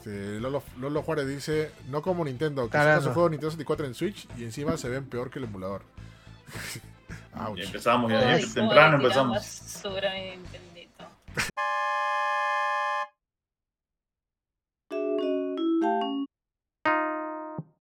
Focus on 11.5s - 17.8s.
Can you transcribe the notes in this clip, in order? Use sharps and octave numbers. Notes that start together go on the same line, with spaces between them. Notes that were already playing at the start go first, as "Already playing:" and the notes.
D5 G#5 C6
D4 F#4 G#4 E5
C#4 F#4 D#5
E4
A3 G4 F5 G5 A5
C#4
D#4 F4